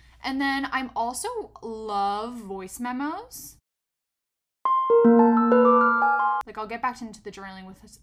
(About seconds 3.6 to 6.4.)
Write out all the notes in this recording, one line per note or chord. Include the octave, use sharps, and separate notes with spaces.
C6
A#4
A#3
A5
E6
B4
D6
F6
G#5
C6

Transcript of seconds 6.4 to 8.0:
Like I'll get back into the journaling with this.